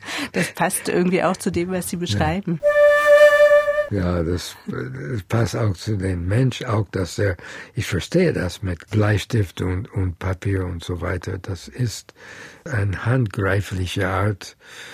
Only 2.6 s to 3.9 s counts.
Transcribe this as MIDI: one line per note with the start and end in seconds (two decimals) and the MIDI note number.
2.63 3.85 74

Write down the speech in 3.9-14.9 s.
Ja, ja das, das, passt auch zu dem Mensch, auch dass er, ich verstehe das mit Bleistift und, und Papier und so weiter. Das ist eine handgreifliche Art,